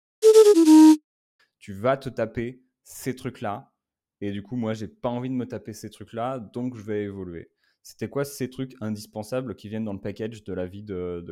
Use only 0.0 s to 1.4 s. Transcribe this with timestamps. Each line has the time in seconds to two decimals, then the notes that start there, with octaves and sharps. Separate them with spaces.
0.23 A4
0.34 A4
0.44 G#4
0.55 E4
0.65 D#4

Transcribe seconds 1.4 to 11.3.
tu vas te taper ces trucs-là. Et du coup, moi, j'ai pas envie de me taper ces trucs-là, donc je vais évoluer. C'était quoi ces trucs indispensables qui viennent dans le package de la vie de, de